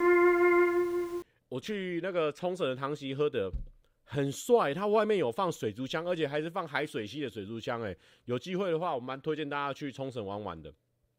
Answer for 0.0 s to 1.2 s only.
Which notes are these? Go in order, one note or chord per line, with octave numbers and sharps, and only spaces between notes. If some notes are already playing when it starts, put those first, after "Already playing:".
Already playing: F4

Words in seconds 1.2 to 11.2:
我去那个冲绳的唐吉诃德。很帅，它外面有放水族箱，而且还是放海水系的水族箱。哎，有机会的话，我蛮推荐大家去冲绳玩玩的，